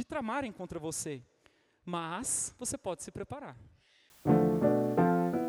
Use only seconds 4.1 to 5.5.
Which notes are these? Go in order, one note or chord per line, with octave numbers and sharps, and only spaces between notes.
E2 D3 F3 A3
B2 A3 D4
F3 C4 F4 A4
B3 E4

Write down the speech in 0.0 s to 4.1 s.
tramarem contra você. Mas você pode se preparar.